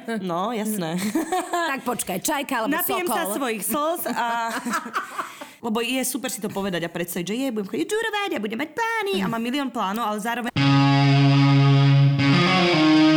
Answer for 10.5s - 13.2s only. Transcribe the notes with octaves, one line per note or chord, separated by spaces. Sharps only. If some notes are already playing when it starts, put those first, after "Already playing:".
C#3
C#3
F3
F#3
F3
D#3